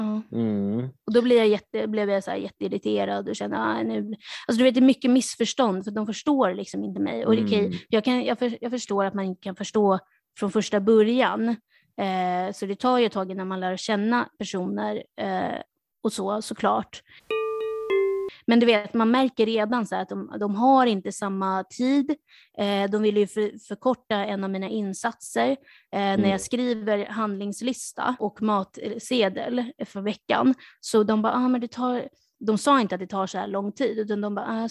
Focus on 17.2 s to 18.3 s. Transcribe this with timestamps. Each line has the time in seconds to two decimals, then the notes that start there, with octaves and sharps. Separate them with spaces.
17.31 A4
17.60 A4
17.90 G4